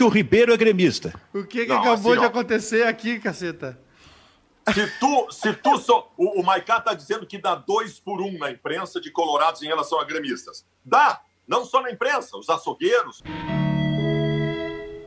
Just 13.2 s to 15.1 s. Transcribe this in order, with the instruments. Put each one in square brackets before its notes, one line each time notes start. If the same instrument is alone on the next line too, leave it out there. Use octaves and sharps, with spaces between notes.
[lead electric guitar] F#2 E3 [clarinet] D#4
[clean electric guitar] D2 [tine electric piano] F#3 [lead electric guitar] E5
[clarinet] E4 [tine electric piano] G#4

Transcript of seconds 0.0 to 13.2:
o Ribeiro é gremista. O que, que não, acabou assim, de ó, acontecer aqui, caceta? Se tu, se tu só. O, o Maiká tá dizendo que dá dois por um na imprensa de colorados em relação a gremistas. Dá! Não só na imprensa, os açougueiros,